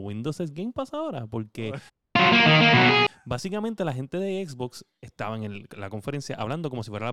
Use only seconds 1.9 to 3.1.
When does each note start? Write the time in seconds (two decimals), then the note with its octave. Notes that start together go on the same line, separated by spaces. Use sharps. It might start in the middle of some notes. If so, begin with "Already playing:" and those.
2.16 F#3 F4
2.32 A#3
2.46 D#3
2.61 A#3
2.73 B2 F#3
2.89 G#4